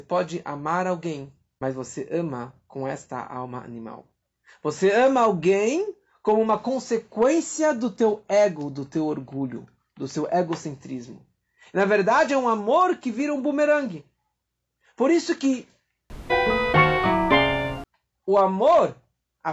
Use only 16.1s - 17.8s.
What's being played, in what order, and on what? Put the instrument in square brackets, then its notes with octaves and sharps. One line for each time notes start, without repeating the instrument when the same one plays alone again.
[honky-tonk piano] F4 F#4 G5 [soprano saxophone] B4
[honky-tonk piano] A3 A#3 D#6
[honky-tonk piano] D#2 D#3 F7 [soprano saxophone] F#4 [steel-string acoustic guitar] C5 [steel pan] F5 A5 C#6
[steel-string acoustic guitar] F#3 E4 [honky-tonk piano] D6
[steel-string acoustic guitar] C3 F5 [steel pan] C#4 G#4 C6 [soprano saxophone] D5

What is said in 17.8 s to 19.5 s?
o amor, a